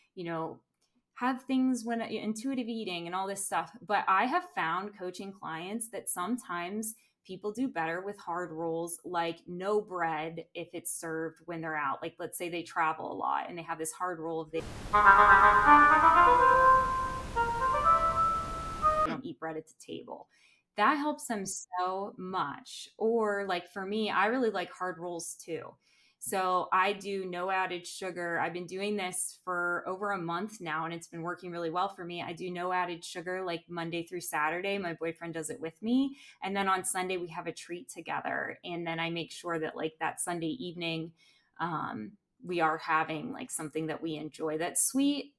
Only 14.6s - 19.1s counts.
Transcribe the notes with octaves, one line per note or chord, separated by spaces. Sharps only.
G#3
G3
G#3
G3
G#3
D4
D#4
E4
F4
B4
C5
A#4
C5
D5
E5
D#5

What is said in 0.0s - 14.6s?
you know, have things when intuitive eating and all this stuff. But I have found coaching clients that sometimes people do better with hard rolls like no bread if it's served when they're out. Like, let's say they travel a lot and they have this hard roll if they